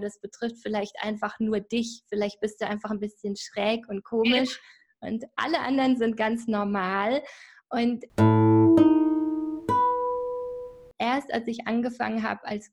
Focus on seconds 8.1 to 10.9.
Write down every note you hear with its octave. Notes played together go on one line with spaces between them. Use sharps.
A2
D#4
B4